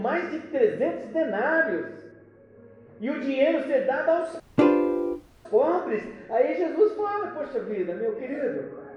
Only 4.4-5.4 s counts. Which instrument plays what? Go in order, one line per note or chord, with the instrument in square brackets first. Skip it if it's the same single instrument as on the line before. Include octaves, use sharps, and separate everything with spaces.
[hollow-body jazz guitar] D4 F4 G4 B4 C5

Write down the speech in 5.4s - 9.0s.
pobres. Aí Jesus fala: Poxa vida, meu querido,